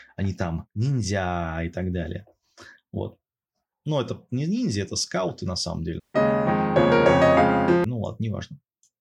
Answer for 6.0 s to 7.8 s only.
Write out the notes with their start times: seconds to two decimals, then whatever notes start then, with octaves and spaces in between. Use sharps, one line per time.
6.14 D#2 C#3 G#3 D#5
6.45 F2 D#3 G#3
6.76 F1 D#2 C#3 F3 G#3 C#5
6.92 A#4
7.06 F1 F2 C#3 C#5
7.22 D#5
7.37 F2 C#3 G#3 F5
7.68 F3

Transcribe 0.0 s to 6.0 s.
они там, ниндзя и так далее. Вот. Ну, это не ниндзя, это скауты на самом деле.